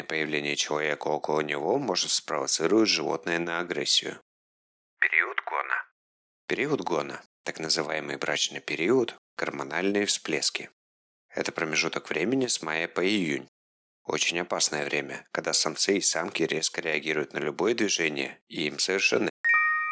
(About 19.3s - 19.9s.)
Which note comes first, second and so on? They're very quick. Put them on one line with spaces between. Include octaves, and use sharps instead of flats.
A#6 D7 D#6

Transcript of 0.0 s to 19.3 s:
появление человека около него может спровоцировать животное на агрессию. Период гона. Период гона, так называемый брачный период, гормональные всплески. Это промежуток времени с мая по июнь. Очень опасное время, когда самцы и самки резко реагируют на любое движение, и им совершенно